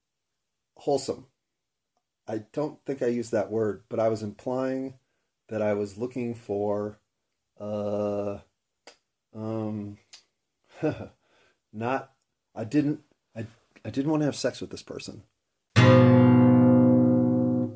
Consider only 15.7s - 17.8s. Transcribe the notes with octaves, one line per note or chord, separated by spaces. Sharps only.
G#2 B2 F3